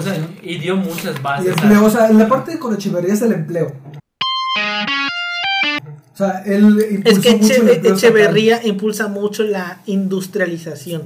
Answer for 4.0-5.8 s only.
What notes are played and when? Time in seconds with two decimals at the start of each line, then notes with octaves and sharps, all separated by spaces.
4.22 C6
4.56 G#3
4.88 C#4
5.08 F5
5.44 G5
5.64 D4